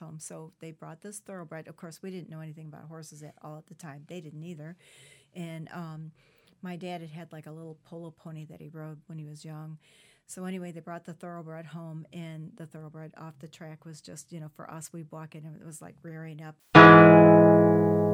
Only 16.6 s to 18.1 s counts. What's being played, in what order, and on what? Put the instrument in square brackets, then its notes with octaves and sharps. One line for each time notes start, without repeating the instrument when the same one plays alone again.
[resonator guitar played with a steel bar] G#2 E3 G#3